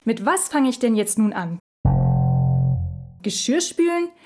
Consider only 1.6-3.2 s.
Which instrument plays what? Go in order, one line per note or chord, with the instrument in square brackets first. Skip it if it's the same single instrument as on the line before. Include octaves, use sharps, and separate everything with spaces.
[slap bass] F1